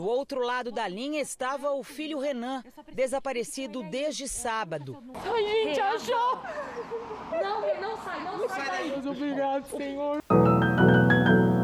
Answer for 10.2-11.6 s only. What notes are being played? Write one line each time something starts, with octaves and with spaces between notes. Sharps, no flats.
E2 B2 F#3 A3 D#6
E6
G6
E2 B2 F#3 A3 F#6
G6
F#6
G#6
E2 B2 F#3 A3 G6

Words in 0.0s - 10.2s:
outro lado da linha estava o filho Renan, desaparecido desde sábado. A gente achou! Não, não sai, não, sai daí. Deus, obrigado, Senhor,